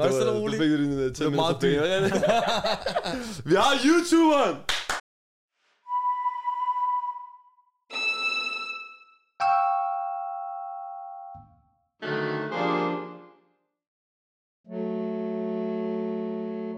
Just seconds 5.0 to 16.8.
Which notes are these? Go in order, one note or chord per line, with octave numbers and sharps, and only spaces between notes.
B5
E6
F5 G5 C#6 E6
D3 D#3 F#3 A3
F3 G3 A#3 D4 G#4 C5
F#3 A3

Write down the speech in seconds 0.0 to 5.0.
Du er stille og roligt. Du fik dine Det 10 var minutter meget penge. Vi har YouTuberen,